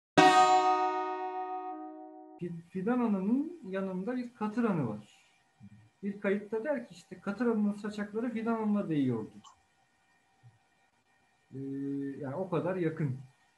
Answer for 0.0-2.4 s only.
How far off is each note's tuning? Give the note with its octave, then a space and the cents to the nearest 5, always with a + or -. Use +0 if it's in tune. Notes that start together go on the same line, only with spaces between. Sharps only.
D#4 +0 F#4 +0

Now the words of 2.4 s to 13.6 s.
Fidan Hanım'ın yanında bir Katır Hanı var. Bir kayıtta der ki işte Hanım'ın saçakları Fidan Hanım'la değiyordu. Ee, yani o kadar yakın.